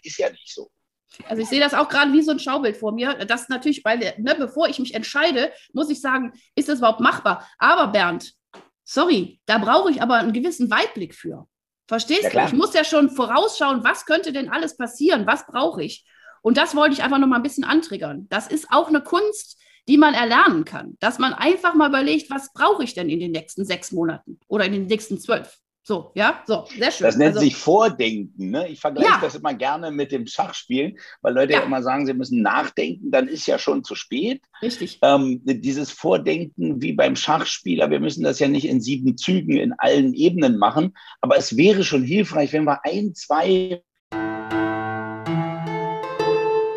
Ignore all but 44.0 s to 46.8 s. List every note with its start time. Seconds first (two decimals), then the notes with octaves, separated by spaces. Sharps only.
44.12 A2
44.51 A2
45.26 E3
45.67 A4
46.03 C5
46.19 A4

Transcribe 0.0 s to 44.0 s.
Ist ja nicht so. Also ich sehe das auch gerade wie so ein Schaubild vor mir. Das natürlich, weil, ne, bevor ich mich entscheide, muss ich sagen, ist das überhaupt machbar? Aber Bernd, sorry, da brauche ich aber einen gewissen Weitblick für. Verstehst ja, du? Ich muss ja schon vorausschauen, was könnte denn alles passieren? Was brauche ich? Und das wollte ich einfach noch mal ein bisschen antriggern. Das ist auch eine Kunst, die man erlernen kann. Dass man einfach mal überlegt, was brauche ich denn in den nächsten sechs Monaten oder in den nächsten zwölf? So, ja, so, sehr schön. Das nennt also, sich Vordenken. Ne? Ich vergleiche ja. das immer gerne mit dem Schachspielen, weil Leute ja. immer sagen, sie müssen nachdenken, dann ist ja schon zu spät. Richtig. Ähm, dieses Vordenken wie beim Schachspieler, wir müssen das ja nicht in sieben Zügen in allen Ebenen machen, aber es wäre schon hilfreich, wenn wir ein, zwei